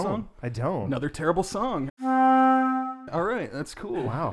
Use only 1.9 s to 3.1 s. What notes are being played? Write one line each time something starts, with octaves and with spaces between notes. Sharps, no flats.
C4